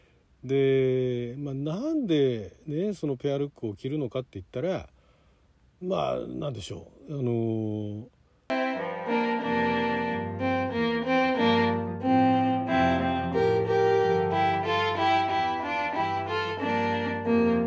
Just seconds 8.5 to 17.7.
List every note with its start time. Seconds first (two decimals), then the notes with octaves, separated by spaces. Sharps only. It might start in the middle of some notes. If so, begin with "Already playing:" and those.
Already playing: C4 E4
8.76 G2 F3
9.08 A#3 D4
9.41 F2 C3 E3 A#3 D4
10.07 G2 F3
10.40 C4
10.72 E2 E3 A#3
11.06 C4
11.37 G2 F3 A#3 D4
12.03 A2 F3 C4
12.68 F2 C3 F3 C4 E4
13.01 C4
13.34 A2 F3 G4 A#4
13.66 G4 A#4
13.99 G2 D3 F3
14.31 E4 G4
14.64 G2 F3 F4 A4
14.97 E4 G4
15.30 E2 E3 E4 G4
15.62 D4 F4
15.95 G2 E3 E4 G4
16.28 F4 A4
16.60 G2 F3 A#3 D4
17.25 F2 C3 F3 A#3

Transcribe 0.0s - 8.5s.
で、まあ、なんでねそのペアルックを着るのかって言ったらまあなんでしょうあの